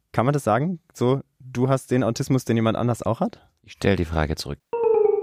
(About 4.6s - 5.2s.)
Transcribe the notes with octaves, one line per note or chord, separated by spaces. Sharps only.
A#4
A4
G#4
G4